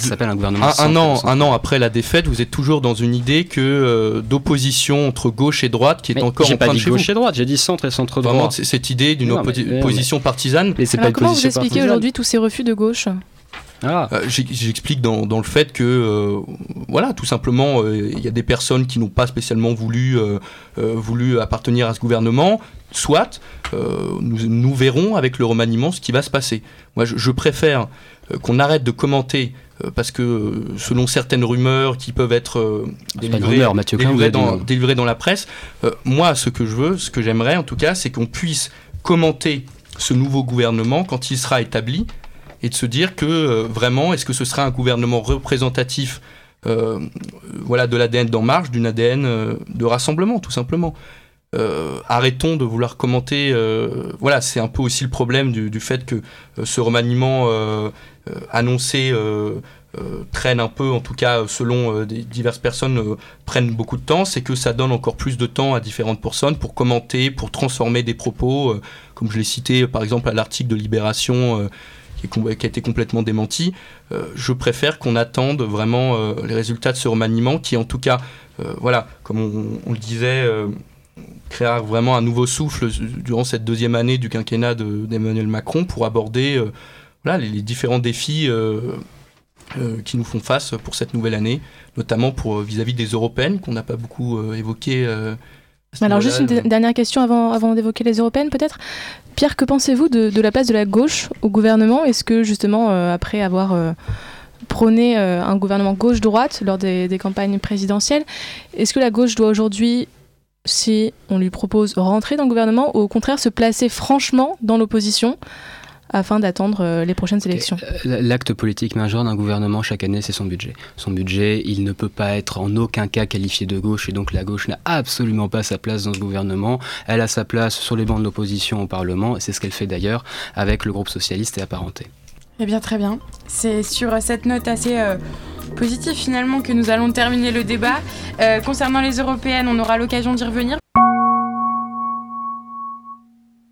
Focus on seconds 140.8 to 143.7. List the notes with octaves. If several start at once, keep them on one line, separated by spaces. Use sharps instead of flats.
A#3 F#5 C#6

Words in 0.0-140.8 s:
ça s'appelle un gouvernement un, un an, un an après la défaite, vous êtes toujours dans une idée que d'opposition entre gauche et droite qui est encore en train de gauche et droite, j'ai dit centre et centre-droit. Vraiment, cette idée d'une opposition partisane. Mais Alors, comment vous expliquez aujourd'hui tous ces refus de gauche? Ah. Euh, j'explique dans, dans, le fait que, euh, voilà, tout simplement, euh, il y a des personnes qui n'ont pas spécialement voulu, voulu appartenir à ce gouvernement. Soit, nous, nous, verrons avec le remaniement ce qui va se passer. Moi, je, je préfère qu'on arrête de commenter parce que selon certaines rumeurs qui peuvent être délivrées, dans, délivrées, dans, la presse, moi, ce que je veux, ce que j'aimerais en tout cas, c'est qu'on puisse commenter ce nouveau gouvernement quand il sera établi et de se dire que euh, vraiment, est-ce que ce sera un gouvernement représentatif euh, voilà, de l'ADN d'En Marche, d'une ADN euh, de rassemblement, tout simplement arrêtons de vouloir commenter. voilà, c'est un peu aussi le problème du, fait que ce remaniement annoncé traîne un peu, en tout cas selon diverses personnes, prennent beaucoup de temps, c'est que ça donne encore plus de temps à différentes personnes pour commenter, pour transformer des propos, comme je l'ai cité par exemple à l'article de Libération qui, a été complètement démenti. Euh, je préfère qu'on attende vraiment euh, les résultats de ce remaniement qui, en tout cas, euh, voilà, comme on, le disait, créera vraiment un nouveau souffle durant cette deuxième année du quinquennat d'Emmanuel Macron pour aborder les, différents défis. qui nous font face pour cette nouvelle année, notamment vis-à-vis des européennes qu'on n'a pas beaucoup évoqué alors juste une dernière question avant, avant d'évoquer les européennes peut-être. Pierre, que pensez-vous de, la place de la gauche au gouvernement? Est-ce que justement, euh, après avoir euh, prôné euh, un gouvernement gauche-droite lors des, des, campagnes présidentielles, est-ce que la gauche doit aujourd'hui, si on lui propose rentrer dans le gouvernement, ou au contraire se placer franchement dans l'opposition? Afin d'attendre euh, les prochaines élections. Euh, l'acte politique majeur d'un gouvernement chaque année, c'est son budget. Son budget, il ne peut pas être en aucun cas qualifié de gauche et donc la gauche n'a absolument pas sa place dans ce gouvernement. Elle a sa place sur les bancs de l'opposition au Parlement et c'est ce qu'elle fait d'ailleurs avec le groupe socialiste et apparenté. Eh bien, très bien. C'est sur cette note assez euh, positive finalement que nous allons terminer le débat. Euh, concernant les européennes, on aura l'occasion d'y revenir